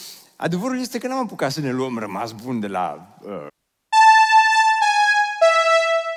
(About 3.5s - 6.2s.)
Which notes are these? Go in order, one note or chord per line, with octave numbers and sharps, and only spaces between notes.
A5
A5
G#5
E5
E5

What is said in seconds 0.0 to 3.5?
adevărul este că n-am apucat să ne luăm rămas bun de la uh,